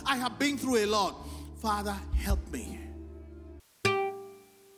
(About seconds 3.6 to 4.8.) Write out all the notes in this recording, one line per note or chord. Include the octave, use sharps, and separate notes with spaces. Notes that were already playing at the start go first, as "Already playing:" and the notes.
G4